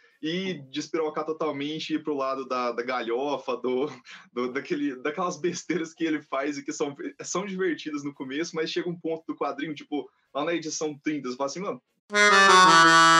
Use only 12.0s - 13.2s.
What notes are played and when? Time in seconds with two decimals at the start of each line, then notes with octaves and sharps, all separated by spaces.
12.12 G#3
12.30 G3
12.48 F#3
12.65 E3
12.84 E3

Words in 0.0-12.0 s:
e despirocar totalmente ir pro lado da, da galhofa, do, do, daquele, daquelas besteiras que ele faz e que são, são divertidas no começo, mas chega um ponto do quadrinho, tipo, lá na edição 30, você fala assim, mano,